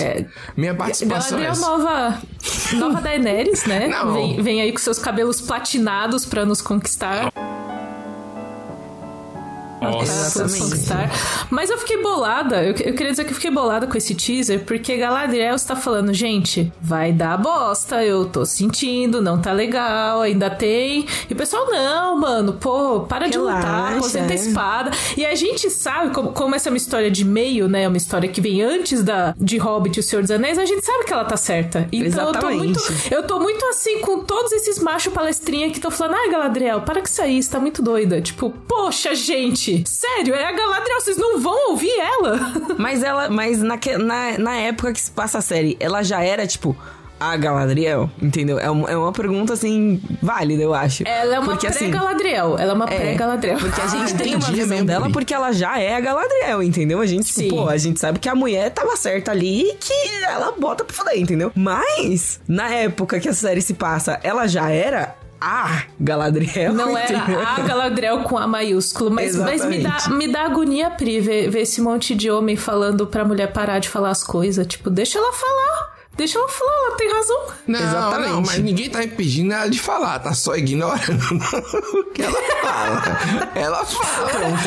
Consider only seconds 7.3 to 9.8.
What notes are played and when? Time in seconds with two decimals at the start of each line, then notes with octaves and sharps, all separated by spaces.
7.36 A2 G#3 B3 D4 G#5
7.69 A2 G#3 B3 D4 F#5
7.77 E5
7.85 F#5
8.03 A2 G#3 B3 D4
8.36 A2 G#3 B3 D4 E5
8.69 F#2 D3 A3
9.01 F#2 D3 A3 E5
9.35 F#2 D3 A3 G#5
9.46 G#5
9.56 F#5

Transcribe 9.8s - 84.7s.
Nossa. pra nos Exatamente. conquistar. Mas eu fiquei bolada. Eu, eu queria dizer que eu fiquei bolada com esse teaser, porque Galadriel está falando, gente, vai dar bosta, eu tô sentindo, não tá legal, ainda tem. E o pessoal, não, mano, pô, para de lutar, aposenta a é. espada. E a gente sabe, como, como essa é uma história de meio, né? Uma história que vem antes da, de Hobbit e o Senhor dos Anéis, a gente sabe que ela tá certa. Então eu tô Exatamente. muito. Eu tô muito assim com todos esses machos palestrinha que estão falando, ai, Galadriel, para que isso aí, você tá muito doida. Tipo, poxa, gente, sério, é a Galadriel, vocês não vão ouvir ela? Mas ela, mas naque- na, na época que se passa a série, ela já era, tipo, a Galadriel, entendeu? É uma, é uma pergunta, assim, válida, eu acho. Ela é uma assim, pré-Galadriel. Ela é uma É, pré-Galadriel. Porque a gente Ah, tem uma visão mesmo, dela porque ela já é a Galadriel, entendeu? A gente, tipo, pô, a gente sabe que a mulher tava certa ali e que ela bota pra foder, entendeu? Mas, na época que a série se passa, ela já era a Galadriel. Não era a Galadriel com A maiúsculo, mas, mas me, dá, me dá agonia, Pri, ver, ver esse monte de homem falando pra mulher parar de falar as coisas. Tipo, deixa ela falar. Deixa ela falar, ela tem razão. Não, Exatamente. não, mas ninguém tá impedindo ela de falar, tá só ignorando o que ela fala. ela fala.